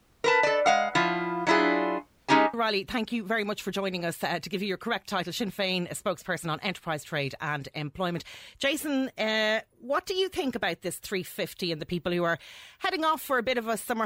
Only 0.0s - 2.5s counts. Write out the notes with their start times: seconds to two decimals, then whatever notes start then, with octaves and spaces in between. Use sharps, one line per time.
0.24 A#4 B4 A5
0.43 A4 D5
0.66 G#3 F5 F#5
0.95 F3 E4 F4
1.47 F#3 D4 E4 F4 G#4
2.28 G#3 C#4 D#4 G4 G#5